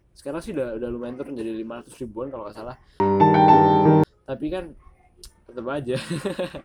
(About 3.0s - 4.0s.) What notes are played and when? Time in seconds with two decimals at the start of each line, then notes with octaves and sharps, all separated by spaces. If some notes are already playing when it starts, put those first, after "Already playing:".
Already playing: G2 A#5
3.20 D#3 A5
3.34 G5
3.48 G2 A5
3.85 D#3